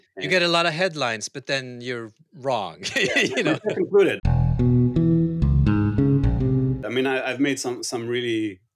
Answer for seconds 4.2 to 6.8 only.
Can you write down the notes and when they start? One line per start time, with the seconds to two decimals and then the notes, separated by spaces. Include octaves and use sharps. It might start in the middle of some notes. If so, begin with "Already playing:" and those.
4.25 E1
4.59 B2
4.96 E3
5.42 C#2
5.66 G#2
5.98 C#3
6.23 A#1
6.40 C3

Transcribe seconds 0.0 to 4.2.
you get a lot of headlines, but then you're wrong. Yeah, you know, concluded.